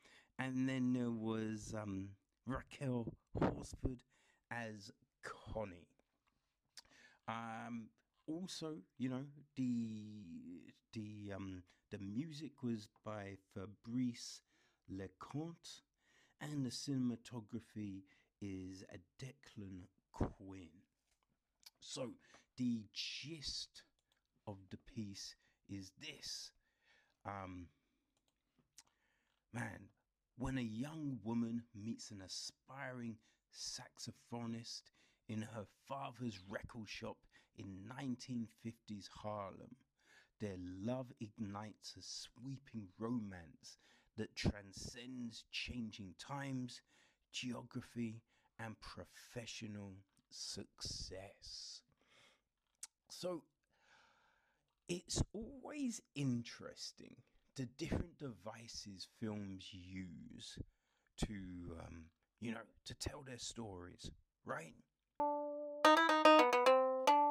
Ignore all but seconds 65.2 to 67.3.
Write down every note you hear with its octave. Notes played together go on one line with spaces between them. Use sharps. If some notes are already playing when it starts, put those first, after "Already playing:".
Already playing: D4
D#4
E4
D#4
D#4
B3
B3
C4
D4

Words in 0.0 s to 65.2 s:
And then there was um, Raquel Horsford as Connie. Um, also, you know, the the um, the music was by Fabrice Lecomte, and the cinematography is a Declan Quinn. So the gist of the piece is this. Um, man, when a young woman meets an aspiring saxophonist in her father's record shop in 1950s Harlem, their love ignites a sweeping romance that transcends changing times, geography, and professional success. So it's always interesting the different devices films use to, um, you know, to tell their stories, right?